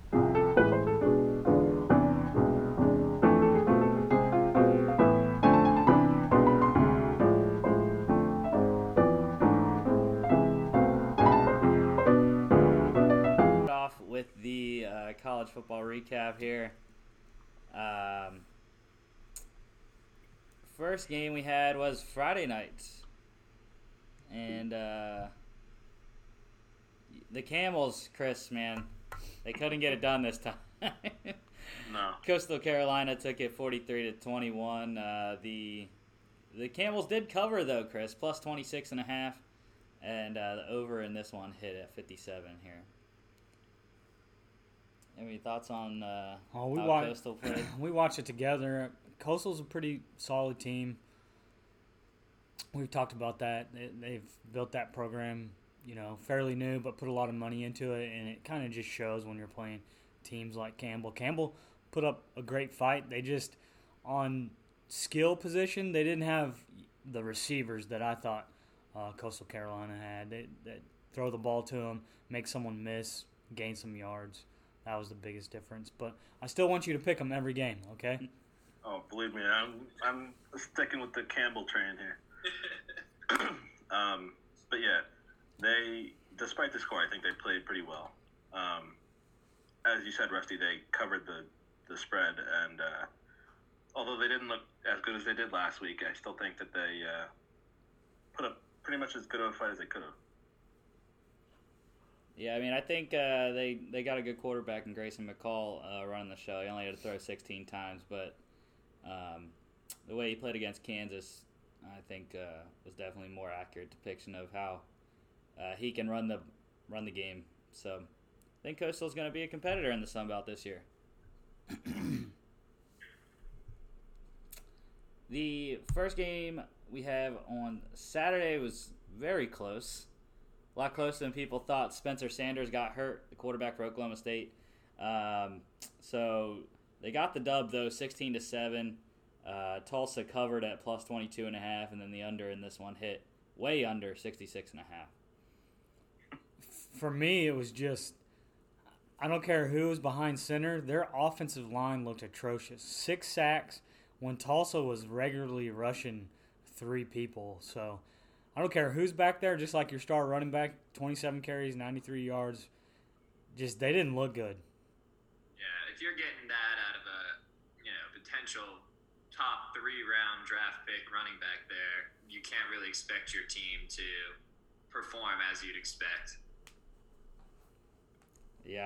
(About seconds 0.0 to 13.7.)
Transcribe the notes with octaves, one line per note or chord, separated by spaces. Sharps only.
C2 C3 F3 G#4
A4
A2 E3 G#3 B4
C5
A4
B2 G#3 D4 G#4
E2 D3 G#3 B3 D4 F4
E2 C3 E3 B3 D4
C2 B2 G#3 D4
E2 C3 G#3 D4
F2 E3 A3 D4 A4
A4
G#4
B2 A3 C4 F4
A4
G#4
C3 G#3 C4 G#4
F4
B2 G#3 C4 F4
F5
A2 E3 B3 E5
F2 D3 A3 C4 G#5
A5
G#5
A5
C3 E3 B3 D4 B5
C2 B2 G#3 B3 D4 C6
B5
C6
D2 C3 G#3
A2 F3 G#3 D5
A2 F3 G#3 C5
F2 D3 A3
E5
G#2 G#3 C4 D5
F2 E3 B3 D5
G#2 E3 A3 D4
A2 G#3 C4
F5
C3 E3 G#3 E5
C2 B2 A3 C4 F5
C2 B2 G#3 D4 G#5
B5
A5
C5
F2 C3 G#3
C5
B2 B3 D4 D5
D2 D3 F3 G#3 B3
B2 B3 D4 E5
D5
E5
F2 E3 G#3 F5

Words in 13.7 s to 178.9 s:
off with the uh, college football recap here. Um, first game we had was Friday night, and uh, the Camels, Chris, man, they couldn't get it done this time. No. Coastal Carolina took it forty three to twenty one. Uh, the the Camels did cover though, Chris, plus 26 and a half. And uh, the over in this one hit at 57 here. Any thoughts on uh, Oh, we how watched. Coastal played? we watched it together. Coastal's a pretty solid team. We've talked about that. They, they've built that program, you know, fairly new, but put a lot of money into it, and it kind of just shows when you're playing teams like Campbell. Campbell put up a great fight. They just on skill position, they didn't have the receivers that I thought uh, Coastal Carolina had. They, that throw the ball to them, make someone miss, gain some yards. That was the biggest difference. But I still want you to pick them every game, okay? Oh, believe me, I'm I'm sticking with the Campbell train here. um, but yeah, they despite the score, I think they played pretty well. Um, as you said, Rusty, they covered the the spread, and uh, although they didn't look as good as they did last week, I still think that they uh, put up pretty much as good of a fight as they could have. Yeah, I mean, I think uh, they they got a good quarterback in Grayson McCall uh, running the show. He only had to throw 16 times, but um, the way he played against Kansas, I think, uh, was definitely more accurate depiction of how uh, he can run the run the game. So, I think Coastal's going to be a competitor in the Sun Belt this year. the first game we have on Saturday was very close a lot closer than people thought. Spencer Sanders got hurt, the quarterback for Oklahoma State. Um, so they got the dub though, sixteen to seven. Uh, Tulsa covered at plus 22 and a half, and then the under in this one hit way under 66 and a half. For me, it was just I don't care who was behind center. Their offensive line looked atrocious. Six sacks when Tulsa was regularly rushing three people. So I don't care who's back there. Just like your star running back, 27 carries, 93 yards. Just they didn't look good. Yeah, if you're getting that out of a you know potential top three round draft pick running back there, you can't really expect your team to perform as you'd expect. Yeah,